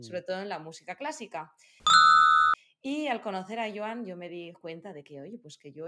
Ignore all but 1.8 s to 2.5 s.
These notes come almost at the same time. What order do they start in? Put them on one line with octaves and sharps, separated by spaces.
D#6 E6 F#6